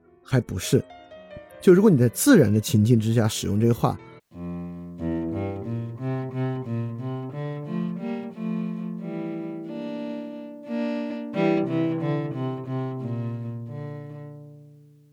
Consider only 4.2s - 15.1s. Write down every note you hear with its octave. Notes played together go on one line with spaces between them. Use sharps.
F2
E2
G2
A#2
C3
C3
A#2
C3
D3
F3 A3
G3 A#3
F3 A3
E3 G3
A#3 D4
A#3 D4
E3 G3
C3 E3
D3
C3
C3
A#2
D3